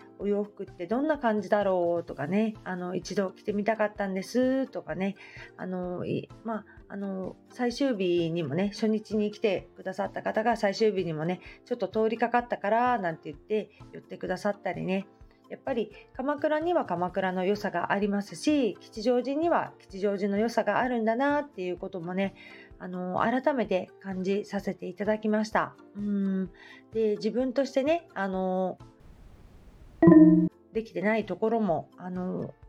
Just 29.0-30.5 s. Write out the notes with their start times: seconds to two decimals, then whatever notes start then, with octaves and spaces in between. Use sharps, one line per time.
30.03 E4
30.07 F3
30.12 D#4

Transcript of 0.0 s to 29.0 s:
お洋服ってどんな感じだろうとかね、あの、一度着てみたかったんですとかね、あの、まあ、あの、最終日にもね、初日に来てくださった方が最終日にもね、ちょっと通りかかったから、なんて言って寄ってくださったりね、やっぱり鎌倉には鎌倉の良さがありますし吉祥寺には吉祥寺の良さがあるんだなっていうこともねあの改めて感じさせていただきました。うん。で自分としてねあの